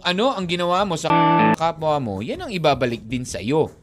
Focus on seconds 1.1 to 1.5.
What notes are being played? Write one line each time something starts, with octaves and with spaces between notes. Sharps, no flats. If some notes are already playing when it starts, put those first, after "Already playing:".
Already playing: E3 D4
A2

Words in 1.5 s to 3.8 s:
kapwa mo, yan ang ibabalik din sa iyo.